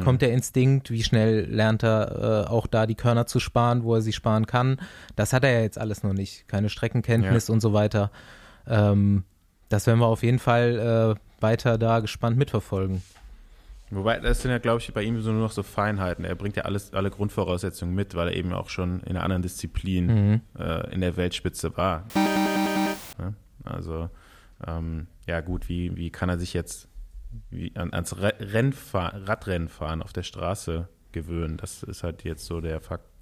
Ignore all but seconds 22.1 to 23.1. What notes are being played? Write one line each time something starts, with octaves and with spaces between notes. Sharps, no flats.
G3 D#4 G5